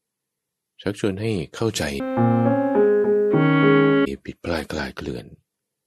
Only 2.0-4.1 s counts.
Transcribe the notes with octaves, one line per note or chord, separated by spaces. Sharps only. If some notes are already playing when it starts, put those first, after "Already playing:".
Already playing: C4
A#2
C#4
G#3
G#3
D#3 C#4
G#3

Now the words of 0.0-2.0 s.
ชักชวนให้เข้าใจ